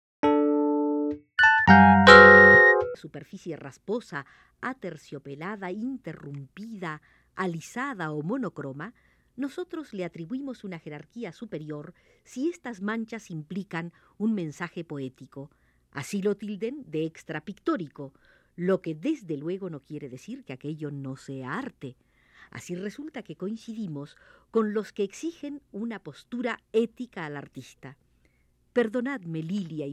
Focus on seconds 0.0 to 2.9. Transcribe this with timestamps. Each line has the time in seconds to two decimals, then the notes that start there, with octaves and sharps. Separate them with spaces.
0.23 D4 A4
1.39 A5 F#6 A6
1.68 F#2 G3 F5 F#5 G#5 A#5 G6
2.07 F#4 G#4 B4 C5 E6 F6 A#6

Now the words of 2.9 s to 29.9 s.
superficie rasposa, aterciopelada, interrumpida, alisada o monocroma, nosotros le atribuimos una jerarquía superior si estas manchas implican un mensaje poético. Así lo tilden de extrapictórico, lo que desde luego no quiere decir que aquello no sea arte. Así resulta que coincidimos con los que exigen una postura ética al artista. Perdonadme, Lilia y